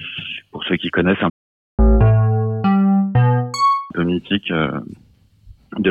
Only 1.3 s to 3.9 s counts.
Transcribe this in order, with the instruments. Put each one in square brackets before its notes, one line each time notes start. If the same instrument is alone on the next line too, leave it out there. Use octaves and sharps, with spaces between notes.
[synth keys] A1
A2
G3
B2
C#6